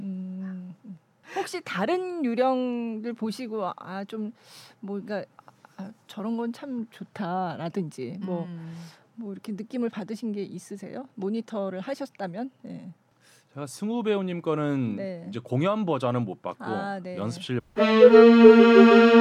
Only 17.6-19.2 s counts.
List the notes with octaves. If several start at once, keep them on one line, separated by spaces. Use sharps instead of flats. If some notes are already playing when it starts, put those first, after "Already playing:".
A3 D#5
B4
A#3 A4
A#4
A4
G#4
G4
G#4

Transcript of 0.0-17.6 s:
음. 혹시 다른 유령들 보시고 아좀 뭔가 아, 저런 건참 좋다라든지 뭐뭐 음. 뭐 이렇게 느낌을 받으신 게 있으세요? 모니터를 하셨다면? 네. 제가 승우 배우님 거는 네. 이제 공연 버전은 못 봤고 아, 네. 연습실